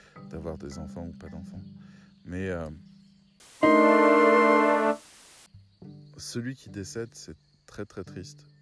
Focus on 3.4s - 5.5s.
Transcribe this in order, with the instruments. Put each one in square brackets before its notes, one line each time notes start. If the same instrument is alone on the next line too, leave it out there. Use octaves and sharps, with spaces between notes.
[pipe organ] A3 D4 [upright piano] D#4 [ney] A#4 [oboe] C6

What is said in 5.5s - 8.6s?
celui qui décède, c'est très très triste.